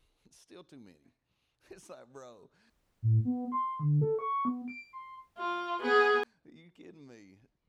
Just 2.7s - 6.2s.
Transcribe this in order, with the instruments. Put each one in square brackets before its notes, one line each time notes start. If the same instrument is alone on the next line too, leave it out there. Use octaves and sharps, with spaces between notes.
[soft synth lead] A2
B3
C6
D3
A4
C#6
B3
D7
C6
[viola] F4
B3 G#4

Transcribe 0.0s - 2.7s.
it's still too many. It's like, bro,